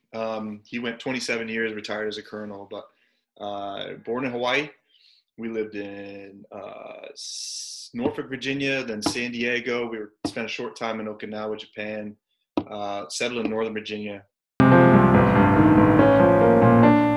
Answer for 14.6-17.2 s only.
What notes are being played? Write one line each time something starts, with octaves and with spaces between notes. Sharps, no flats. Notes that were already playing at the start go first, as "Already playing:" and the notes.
Already playing: F#1 C3 G#3
F3
C2
A1
G2
D#3
A1
C#4
F3
A#3
A#2
D4